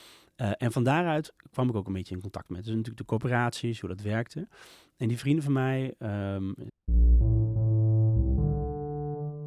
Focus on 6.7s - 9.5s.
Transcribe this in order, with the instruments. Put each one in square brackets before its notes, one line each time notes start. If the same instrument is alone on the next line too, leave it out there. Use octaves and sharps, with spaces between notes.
[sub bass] A#1
A2
A2
C2
D3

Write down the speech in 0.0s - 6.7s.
Eh, en van daaruit kwam ik ook een beetje in contact met dus natuurlijk de corporaties, hoe dat werkte. En die vrienden van mij, ehm,